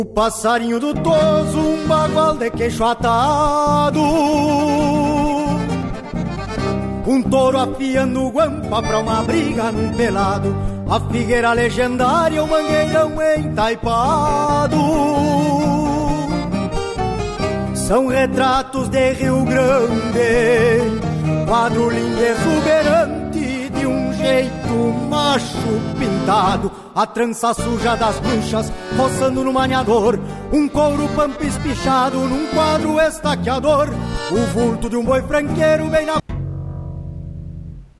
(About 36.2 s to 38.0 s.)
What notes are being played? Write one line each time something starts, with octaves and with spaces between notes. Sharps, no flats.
F#1 E2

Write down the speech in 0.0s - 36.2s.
passarinho do toso, um bagual de queixo atado. Um touro afiando guampa pra uma briga num pelado a figueira legendária, o mangueirão entaipado. São retratos de Rio Grande, quadro lindo exuberante de um jeito macho pintado. A trança suja das bruxas roçando no maniador, um couro pampa espichado num quadro estaqueador. O vulto de um boi franqueiro bem na